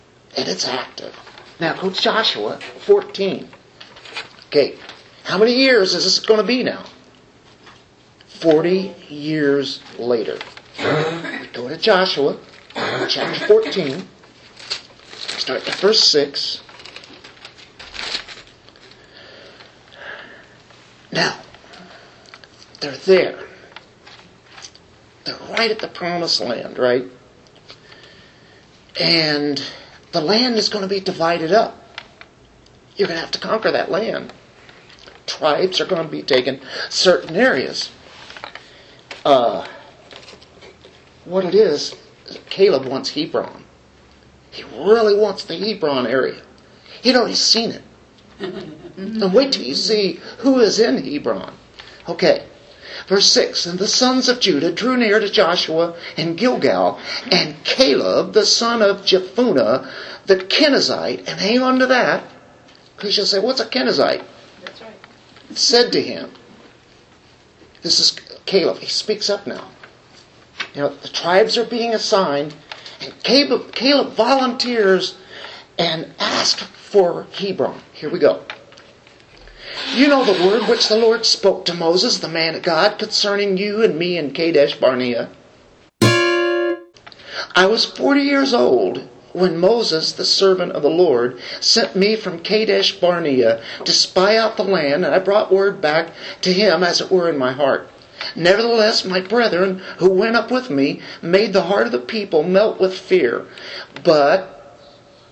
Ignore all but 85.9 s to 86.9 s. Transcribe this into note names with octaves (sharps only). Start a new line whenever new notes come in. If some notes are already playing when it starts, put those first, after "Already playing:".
F4 C#5 D5